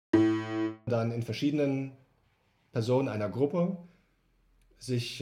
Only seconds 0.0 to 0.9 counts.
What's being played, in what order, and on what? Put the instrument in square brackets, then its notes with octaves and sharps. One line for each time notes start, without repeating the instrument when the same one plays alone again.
[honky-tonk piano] A2